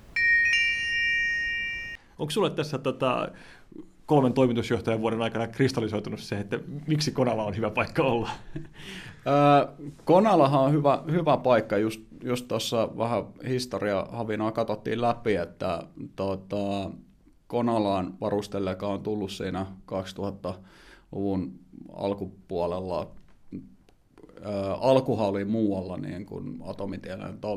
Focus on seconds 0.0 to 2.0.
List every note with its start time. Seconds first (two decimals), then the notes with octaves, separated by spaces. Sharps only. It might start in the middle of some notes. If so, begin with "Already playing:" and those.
0.16 A#6 D7
0.45 D#7
0.53 D7 F7